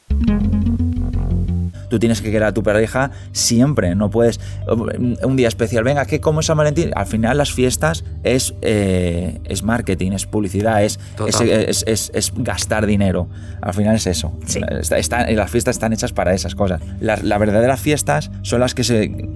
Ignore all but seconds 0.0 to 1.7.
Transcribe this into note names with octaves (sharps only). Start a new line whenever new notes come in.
C#2
A#3
F1 G#3
G#3
F2
G#3
F1 A#3
F2 B3
F1
F1
F2
F2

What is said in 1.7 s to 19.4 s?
Tú tienes que querer a tu pareja siempre. No puedes. Un día especial. Venga, ¿qué como es San Valentín? Al final, las fiestas es, eh, es marketing, es publicidad, es, es- es- es gastar dinero. Al final es eso. Sí. Está- está- las fiestas están hechas para esas cosas. Las las verdaderas fiestas son las que se.